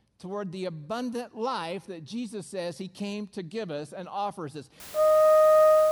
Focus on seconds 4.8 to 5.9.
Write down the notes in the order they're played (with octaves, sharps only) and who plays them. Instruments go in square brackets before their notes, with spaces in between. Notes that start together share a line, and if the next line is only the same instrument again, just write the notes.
[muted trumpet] D#5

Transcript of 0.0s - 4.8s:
toward the abundant life that Jesus says he came to give us and offers us.